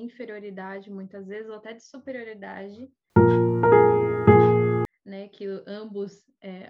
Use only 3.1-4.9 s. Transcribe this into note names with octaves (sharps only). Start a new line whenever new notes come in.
A#2 F3 A#4
A#4
G#4
A#2 F3 G#4